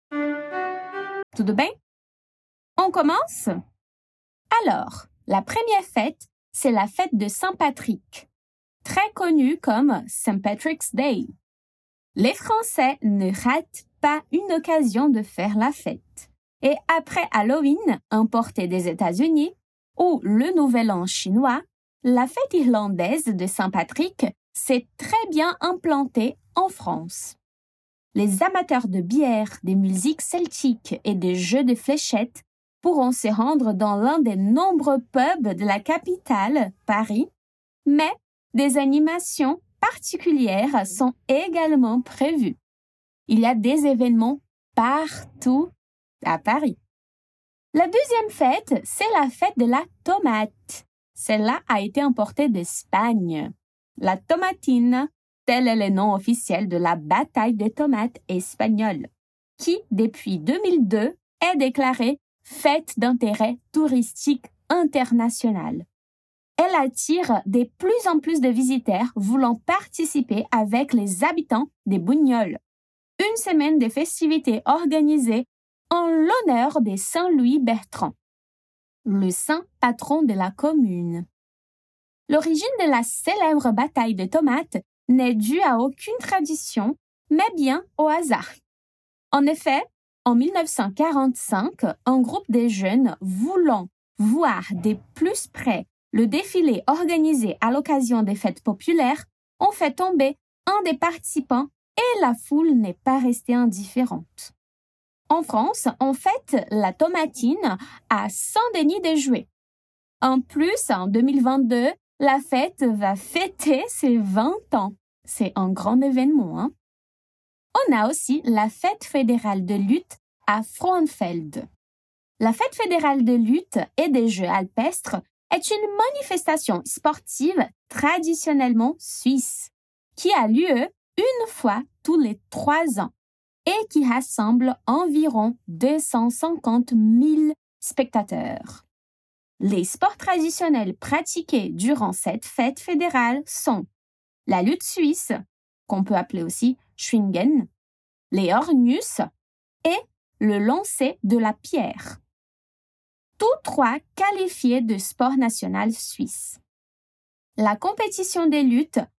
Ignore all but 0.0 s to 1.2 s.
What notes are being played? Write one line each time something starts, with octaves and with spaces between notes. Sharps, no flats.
D4
F#4
G4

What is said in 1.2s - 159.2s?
Tudo bem? On commence? Alors, la première fête, c'est la fête de Saint-Patrick, très connue comme St. Patrick's Day. Les Français ne ratent pas une occasion de faire la fête. Et après Halloween, importé des États-Unis, ou le Nouvel An chinois, la fête irlandaise de Saint-Patrick s'est très bien implantée en France. Les amateurs de bière, des musiques celtiques et des jeux de fléchettes pourront se rendre dans l'un des nombreux pubs de la capitale, Paris, mais des animations particulières sont également prévues. Il y a des événements partout à Paris. La deuxième fête, c'est la fête de la tomate. Celle-là a été importée d'Espagne. La tomatine, tel est le nom officiel de la bataille des tomates espagnoles, qui, depuis 2002, est déclarée fête d'intérêt touristique international. Elle attire de plus en plus de visiteurs voulant participer avec les habitants des Bougnols. Une semaine de festivités organisées en l'honneur de Saint Louis Bertrand, le saint patron de la commune. L'origine de la célèbre bataille de tomates n'est due à aucune tradition, mais bien au hasard. En effet, en 1945, un groupe de jeunes voulant voir de plus près le défilé organisé à l'occasion des fêtes populaires ont fait tomber un des participants et la foule n'est pas restée indifférente. En France, on fête la tomatine à Saint-Denis-des-Jouets. En plus, en 2022, la fête va fêter ses 20 ans. C'est un grand événement, hein? On a aussi la fête fédérale de lutte à Frauenfeld. La fête fédérale de lutte et des Jeux alpestres est une manifestation sportive traditionnellement suisse qui a lieu une fois tous les trois ans et qui rassemble environ 250 000 spectateurs. Les sports traditionnels pratiqués durant cette fête fédérale sont la lutte suisse, qu'on peut appeler aussi Schwingen, les Hornus et le lancer de la pierre tous trois qualifiés de sport national suisse. La compétition des luttes